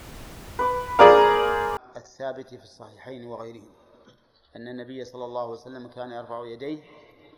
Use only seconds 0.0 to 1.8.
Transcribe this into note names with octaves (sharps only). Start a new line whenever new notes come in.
B4 D6
A#3 G#4 A#4 C5 D5 F5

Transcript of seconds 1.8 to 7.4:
الثابت في الصحيحين وغيرهما أن النبي صلى الله عليه وسلم كان يرفع يديه